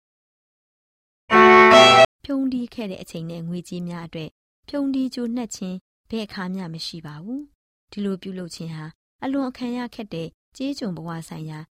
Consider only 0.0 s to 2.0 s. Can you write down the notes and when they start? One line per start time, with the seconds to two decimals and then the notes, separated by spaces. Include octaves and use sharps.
1.32 A3 F#4
1.72 B2 G4 E5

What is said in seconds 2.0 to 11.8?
ဖြုံတီးခဲ့တဲ့အချိန်နဲ့ငွေကြေးများအတွက်ဖြုံတီးကြိုနှက်ခြင်းဘယ်အခါမှမရှိပါဘူးဒီလိုပြုလုပ်ခြင်းဟာအလွန်အခံရခက်တဲ့ကြေးကြုံဘဝဆိုင်ရာ